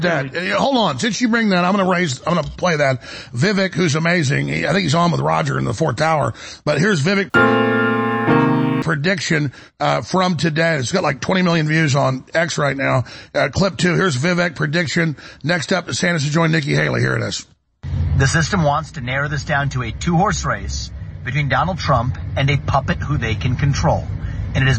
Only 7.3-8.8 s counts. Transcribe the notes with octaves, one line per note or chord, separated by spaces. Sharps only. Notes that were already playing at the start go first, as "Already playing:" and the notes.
A#2 A3 C4 F6
C3 D#3 A#3